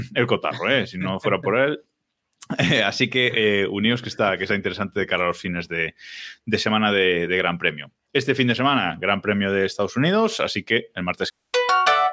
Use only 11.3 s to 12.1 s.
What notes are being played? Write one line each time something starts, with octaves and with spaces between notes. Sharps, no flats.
B4
F#4 F6
A4 D5 E5 F#5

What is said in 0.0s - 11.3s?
el cotarro, ¿eh? Si no fuera por él, Así que eh, uníos que está, que está interesante de cara a los fines de, de semana de, de, Gran Premio. Este fin de semana, Gran Premio de Estados Unidos, así que el martes